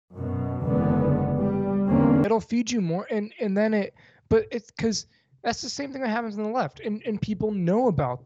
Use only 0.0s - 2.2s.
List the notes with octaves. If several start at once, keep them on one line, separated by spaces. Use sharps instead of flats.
F#2 B2
F#1 E2 D3 G#3 B3
G3
E2 D3 A#3 C4 C#4